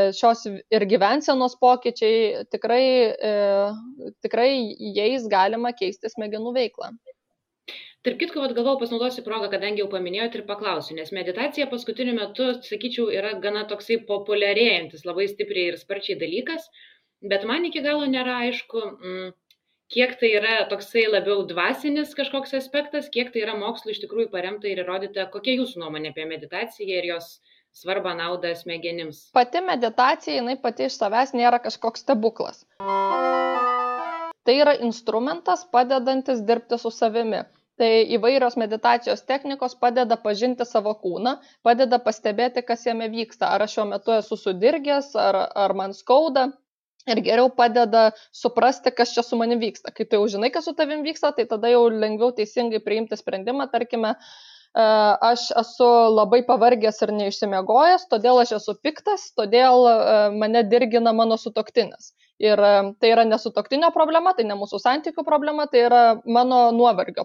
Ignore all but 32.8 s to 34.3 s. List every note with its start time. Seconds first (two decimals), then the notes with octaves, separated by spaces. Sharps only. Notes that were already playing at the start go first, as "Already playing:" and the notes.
Already playing: G3
32.88 C6
33.10 C4 F4 C6
33.24 C6
33.32 B5
33.54 B3 A5
33.66 B5
33.78 A5
33.98 E4 G5
34.04 F5
34.11 E5